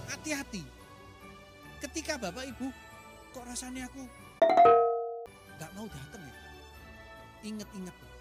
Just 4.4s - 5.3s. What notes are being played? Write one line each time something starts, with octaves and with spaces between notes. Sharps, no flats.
E5
F#5
F5
A#4